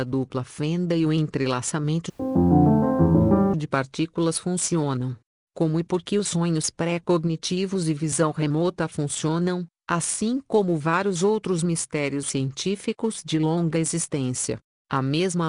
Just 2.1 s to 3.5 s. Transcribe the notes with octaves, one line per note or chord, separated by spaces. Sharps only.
C4
F2
D3
A3
C4
E2
A2
G3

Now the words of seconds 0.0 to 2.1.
dupla fenda e o entrelaçamento